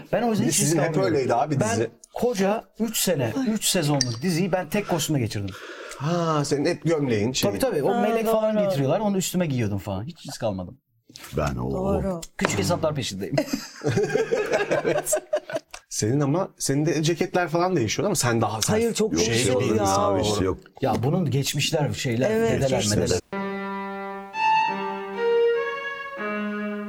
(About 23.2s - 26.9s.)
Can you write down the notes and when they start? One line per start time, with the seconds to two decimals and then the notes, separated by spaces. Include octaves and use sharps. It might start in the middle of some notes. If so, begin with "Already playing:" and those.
23.33 G3
24.34 A5 A#5
24.68 G3
25.14 A#4
25.56 C#5
26.17 G#3